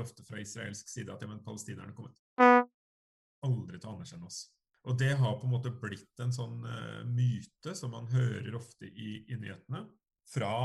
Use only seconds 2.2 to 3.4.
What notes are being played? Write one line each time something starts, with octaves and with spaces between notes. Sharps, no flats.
B3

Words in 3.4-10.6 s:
aldri til å anerkjenne oss. Og Det har på en måte blitt en sånn eh, myte som man hører ofte i, i nyhetene fra